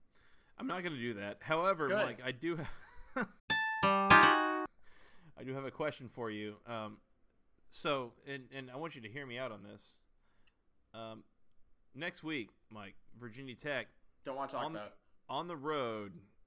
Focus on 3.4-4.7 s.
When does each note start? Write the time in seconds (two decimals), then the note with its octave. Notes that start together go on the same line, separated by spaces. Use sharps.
3.50 A5
3.83 G3
4.10 D#4 F4 G4 G#5
4.23 F#4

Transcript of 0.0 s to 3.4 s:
I'm not going to do that. However, Good. Mike, I do have